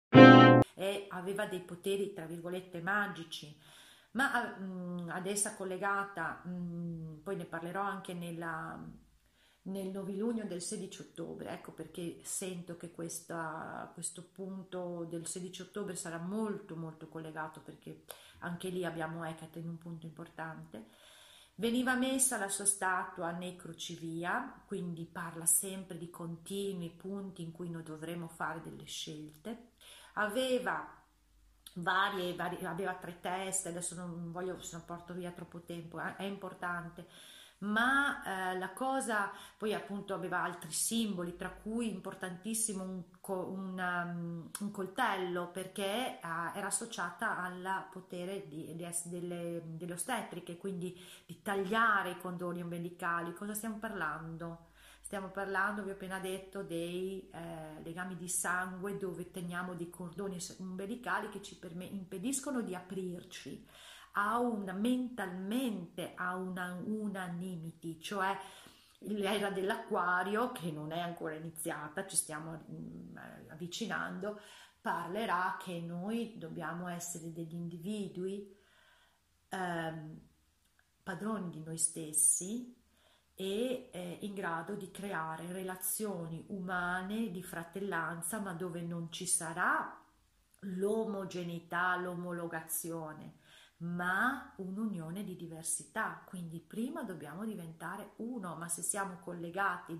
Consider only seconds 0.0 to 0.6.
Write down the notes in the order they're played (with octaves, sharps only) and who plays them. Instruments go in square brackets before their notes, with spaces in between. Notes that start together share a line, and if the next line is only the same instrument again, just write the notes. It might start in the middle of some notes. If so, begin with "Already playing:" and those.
[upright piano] B2 G#3 D4 F4 [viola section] C4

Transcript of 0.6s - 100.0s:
eh, aveva dei poteri tra virgolette magici ma mh, mm, ad essa collegata, mh, mm, poi ne parlerò anche nella, nel novilunio del 16 ottobre, ecco perché sento che questa, questo punto del 16 ottobre sarà molto molto collegato perché anche lì abbiamo Ecate in un punto importante. Veniva messa la sua statua nei crocevia, quindi parla sempre di continui punti in cui noi dovremo fare delle scelte. Aveva varie, varie, aveva tre teste, adesso non voglio, se non porto via troppo tempo, è, è importante, ma eh, la cosa poi appunto aveva altri simboli, tra cui importantissimo un, un, um, un coltello perché uh, era associata al potere di, di, delle, delle ostetriche, quindi di tagliare i condoni ombelicali. Cosa stiamo parlando? Stiamo parlando, vi ho appena detto, dei eh, legami di sangue dove teniamo dei cordoni umbilicali che ci perm- impediscono di aprirci a una mentalmente a una unanimity, cioè l'era dell'acquario che non è ancora iniziata, ci stiamo mh, mm, avvicinando, parlerà che noi dobbiamo essere degli individui ehm, padroni di noi stessi e eh, in grado di creare relazioni umane di fratellanza, ma dove non ci sarà l'omogeneità, l'omologazione, ma un'unione di diversità. Quindi prima dobbiamo diventare uno, ma se siamo collegati,